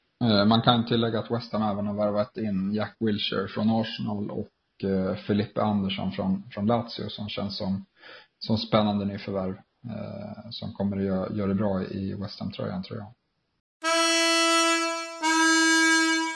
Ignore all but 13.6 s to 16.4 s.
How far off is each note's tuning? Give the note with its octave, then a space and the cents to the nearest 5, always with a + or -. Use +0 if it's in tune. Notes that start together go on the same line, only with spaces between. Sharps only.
E4 +10
E4 -30